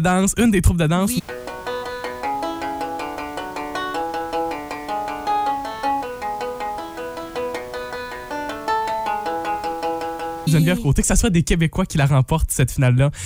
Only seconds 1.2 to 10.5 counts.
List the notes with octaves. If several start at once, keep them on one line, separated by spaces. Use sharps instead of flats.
B2
F#3
B3
B3
B2
C#3
E4
C#3
E3
D3
D3
F#3
D3
F#4
E3
E3
E3
D3
D3
G#3
D3
G#4
C#4
A3
C#4
B3
G#3
B3
G#3
E4
B3
E4
B3
B2
B3
B3
B2
D4
A3
A4
A3
G#3
E3
G#3
E3
E3
E3
E3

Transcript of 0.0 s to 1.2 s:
danse, une des troupes de danse Oui.